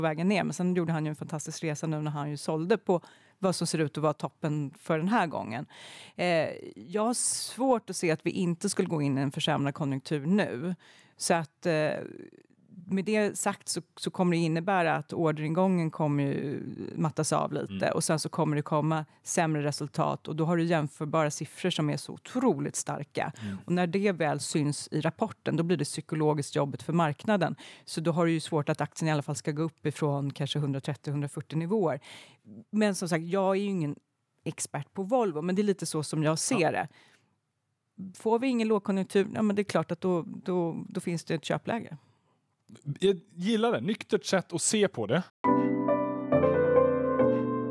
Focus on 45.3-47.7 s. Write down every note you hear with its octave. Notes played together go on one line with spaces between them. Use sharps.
C3 G3 B3 D4 B5
D5
F2 D3 A3 C4 D5
C5
B4
B4
C5
B2 A3 D4 C5